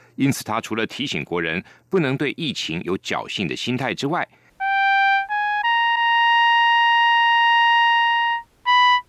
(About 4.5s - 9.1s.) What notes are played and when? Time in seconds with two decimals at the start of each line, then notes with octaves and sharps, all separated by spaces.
4.62 G5
5.30 G#5
5.63 A#5
5.97 A#5
8.67 B5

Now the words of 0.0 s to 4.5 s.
因此他除了提醒国人不能对疫情有侥幸的心态之外，